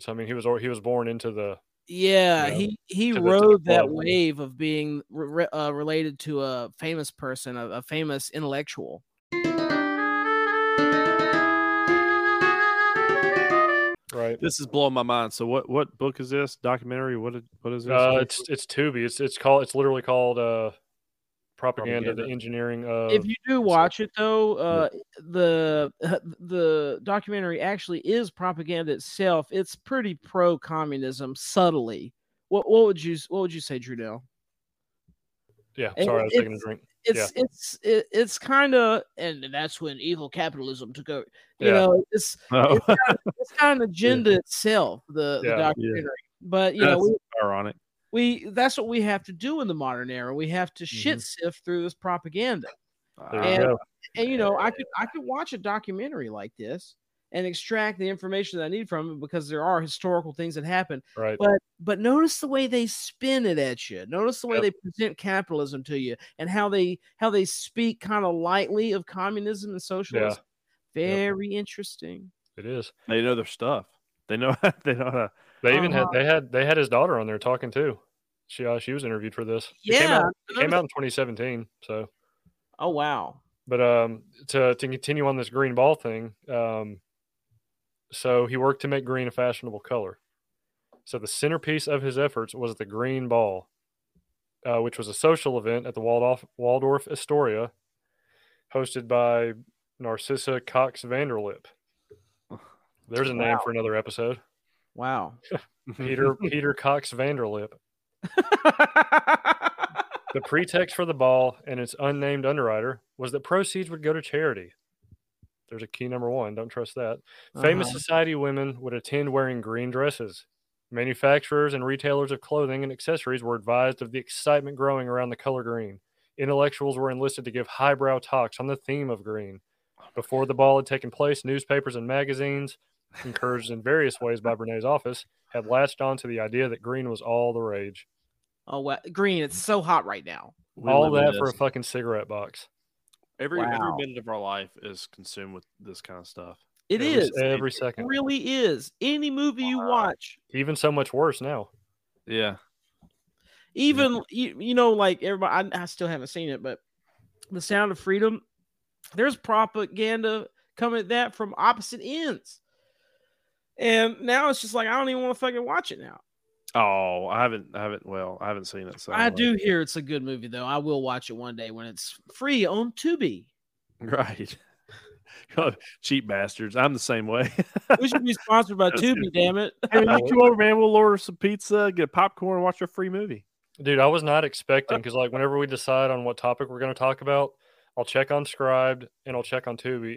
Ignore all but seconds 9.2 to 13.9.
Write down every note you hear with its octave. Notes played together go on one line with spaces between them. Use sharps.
F4
E4
D#4
D4 G4
G#4
A4
G#4
A4
D4
D#4
E4
D#4 A4
E4 G#4
F4
F#4
G4 A4
G4
C#5
G4
F#4 D5
F4 D#5
D5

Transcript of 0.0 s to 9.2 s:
So I mean, he was he was born into the Yeah, you know, he he to the- to the rode that wave of being re- uh, related to a famous person, a, a famous intellectual.